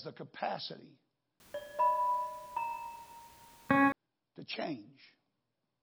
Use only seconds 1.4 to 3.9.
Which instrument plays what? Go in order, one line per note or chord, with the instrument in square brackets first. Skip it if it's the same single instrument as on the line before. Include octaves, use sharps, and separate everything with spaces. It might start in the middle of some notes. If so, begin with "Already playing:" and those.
[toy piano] D5
D#5 B5
A#5
[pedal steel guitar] C#4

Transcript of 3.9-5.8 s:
to change